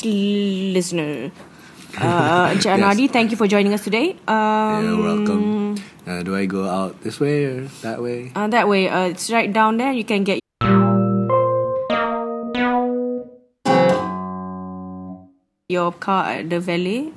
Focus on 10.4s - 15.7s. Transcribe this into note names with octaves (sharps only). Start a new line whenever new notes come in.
A#2 G3 E6
C5 C6
A#3 D#5
B3
C#3 E3 F#3 B3 C4
F#2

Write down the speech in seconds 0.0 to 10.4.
listener. Uh, Encik Yes. Thank you for joining us today. Um, You're welcome. Uh, do I go out this way or that way? Uh, that way, uh, it's right down there. You can get